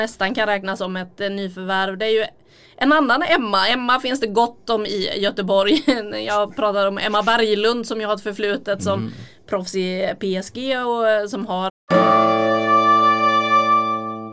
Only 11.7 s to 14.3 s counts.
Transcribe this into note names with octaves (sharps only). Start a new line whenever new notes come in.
F2 A2 C#5 D5 D6